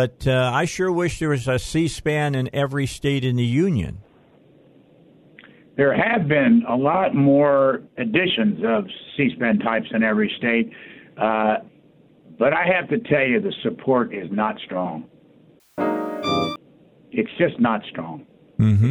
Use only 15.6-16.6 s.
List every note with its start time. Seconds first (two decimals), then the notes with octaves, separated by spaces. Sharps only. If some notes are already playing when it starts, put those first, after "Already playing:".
15.78 F#3 G#3 A#3 D4 D#4
16.23 E2 G2 C#3 D6